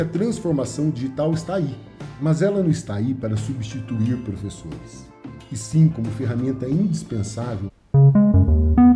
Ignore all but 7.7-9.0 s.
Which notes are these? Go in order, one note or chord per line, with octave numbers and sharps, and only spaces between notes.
C#3
G#3
F#2
D#2
B3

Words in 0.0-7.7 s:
transformação digital está aí. Mas ela não está aí para substituir professores, e sim como ferramenta indispensável